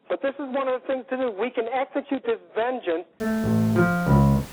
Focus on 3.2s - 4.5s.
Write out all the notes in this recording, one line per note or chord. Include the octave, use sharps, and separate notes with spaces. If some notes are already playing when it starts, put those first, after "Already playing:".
Already playing: A3
A1
F3
C#2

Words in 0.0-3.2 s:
But this is one of the things to do. We can execute this vengeance.